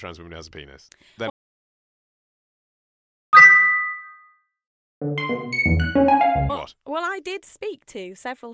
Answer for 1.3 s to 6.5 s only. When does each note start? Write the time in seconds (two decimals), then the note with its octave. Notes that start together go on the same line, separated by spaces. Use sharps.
3.33 D#6 G6 B6
5.01 D3
5.18 C6
5.29 B2
5.53 C#7
5.66 E2
5.80 F#6
5.95 C#4
6.08 G#5
6.21 F5
6.35 C#2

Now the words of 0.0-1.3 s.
trans women who has a penis. Then